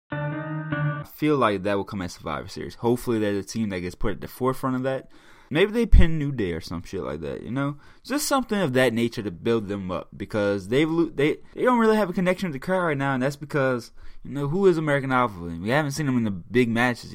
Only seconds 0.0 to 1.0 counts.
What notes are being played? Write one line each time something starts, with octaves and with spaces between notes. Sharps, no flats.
D3 D4
D#3 D#4
D3 D4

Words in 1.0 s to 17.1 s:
feel like that will come at Survivor Series. Hopefully, there's a team that gets put at the forefront of that. Maybe they pin New Day or some shit like that, you know? Just something of that nature to build them up because they've they they don't really have a connection with the crowd right now, and that's because you know who is American Alpha? We haven't seen them in the big matches